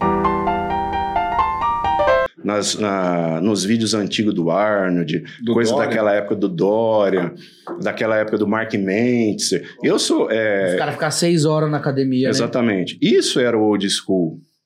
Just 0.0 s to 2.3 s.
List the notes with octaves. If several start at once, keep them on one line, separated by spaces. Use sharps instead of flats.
E2 E3 G3 A#5 D6
A5 C6
F5 A5
G5 A#5
G5 A#5
F5 A5
A#5
A5 C6
A#5 D6
G5 A#5
D5
C5 E5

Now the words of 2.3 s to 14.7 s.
nas- na- nos vídeos antigos do Arnold, Do coisa Dória. daquela época do Dória, daquela época do Mark Mentzer. Eu sou. é, Os caras ficam seis horas na academia, né? Exatamente. Isso era o old school.